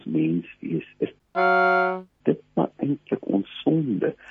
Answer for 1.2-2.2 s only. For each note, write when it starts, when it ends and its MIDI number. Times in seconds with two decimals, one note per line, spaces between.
1.37 1.98 54
1.37 1.88 77